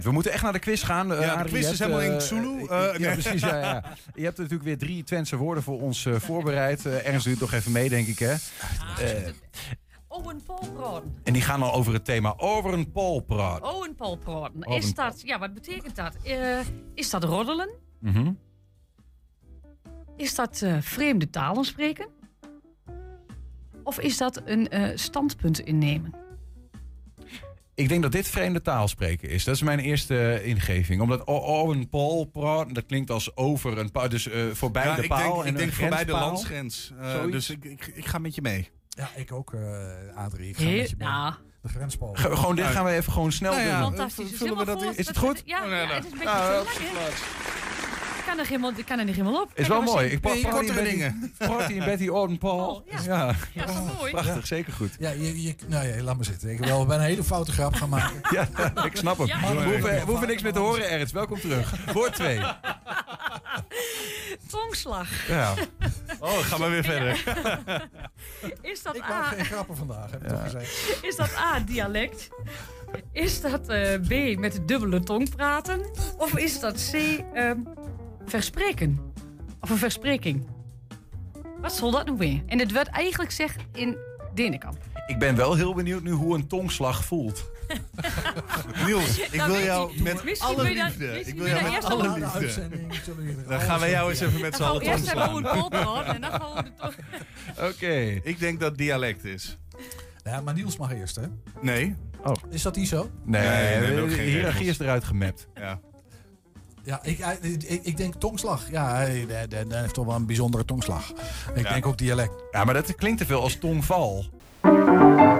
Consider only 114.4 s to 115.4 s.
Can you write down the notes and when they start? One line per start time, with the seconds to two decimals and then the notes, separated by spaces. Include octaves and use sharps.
114.64 G3 D4 D#4
114.87 G2 F#3
114.99 G1 D3 G4 F#5
115.18 B1 G#2 D3 A5 C7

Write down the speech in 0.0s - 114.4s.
We moeten echt naar de quiz gaan. eh, de quiz is hebt, helemaal in eh, Zulu. eh, Eh, ja, nee. precies. Ja, ja. Je hebt natuurlijk weer drie Twentse woorden voor ons eh, voorbereid. Eh Ernst doet nog even mee, denk ik. Hè? Owen Paul praten. en die gaan al over het thema over een pol praten. Owen Paul praten. Owen Is dat, ja, wat betekent dat? Eh, is dat roddelen? Mhm. Is dat eh, vreemde talen spreken? Of is dat een eh, standpunt innemen? Ik denk dat dit vreemde taal spreken is. Dat is mijn eerste ingeving. Omdat Owen Paul praten, dat klinkt als over een paal. Dus eh, voorbij Ja, de ik paal. denk, en ik denk voorbij de landsgrens. Eh, dus ik, ik, ik ga met je mee. Ja, ik ook, eh Adrie. Ik ga Heel- met je mee. nou. De grenspaal. Ge- Gewoon dit gaan we even gewoon snel Nou ja, doen. Fantastisch. We dat Is het goed? Ja, Oh, nee, ja, nee. het is een beetje? Ik kan er, helemaal, ik kan er niet helemaal op. Is Kijk, wel mooi. een- Ik pa- Nee, party in kortere Betty- dingen. Party in Betty Owen Paul. Oh, ja. Ja, Ja, dat is mooi. prachtig. Zeker goed. Ja, je, je, nou ja, laat maar zitten. Ik wil bijna een hele foute grap gaan maken. Ja, ik snap hem. Ja. we, hoeven, we hoeven niks meer te horen, Ernst. Welkom terug. Woord 2. Tongslag. Ja. Oh, ga maar weer verder. Is dat, Ik A, maak geen grappen vandaag, heb ik toch gezegd. is dat A, dialect? Is dat eh, B, met de dubbele tong praten? Of is dat C, ehm, verspreken? Of een verspreking? Wat zal dat nu weer? En het werd eigenlijk gezegd in Denenkamp. Ik ben wel heel benieuwd nu hoe een tongslag voelt. Niels, ik wil jou met alle liefde. Ik wil jou met alle liefde. Dan gaan wij jou eens even met z'n allen we eerst en dan gaan we de tong... Oké. Ik denk dat dialect is. Ja, maar Niels mag eerst, hè? Nee. Is dat niet zo? Nee, Nee, nee, de- hiërarchie is eruit gemapt. Ja. Ja, ik, ik, ik denk tongslag. Ja, hij, hij- hij- hij heeft toch wel een bijzondere tongslag. Ik Ja. denk ook dialect. Ja, maar dat klinkt te veel als tongval.